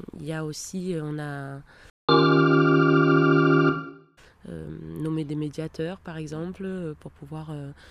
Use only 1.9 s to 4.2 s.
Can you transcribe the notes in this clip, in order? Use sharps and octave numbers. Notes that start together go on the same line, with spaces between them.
D#3 C#4 F4 G4 D6 F6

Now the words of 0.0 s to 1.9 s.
y a aussi, on a